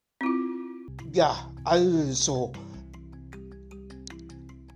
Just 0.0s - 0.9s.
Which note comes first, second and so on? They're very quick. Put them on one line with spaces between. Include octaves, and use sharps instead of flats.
C4 E4 F4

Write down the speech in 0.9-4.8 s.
ja, also.